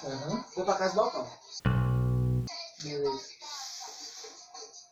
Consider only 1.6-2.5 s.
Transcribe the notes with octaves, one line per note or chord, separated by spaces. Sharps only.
B1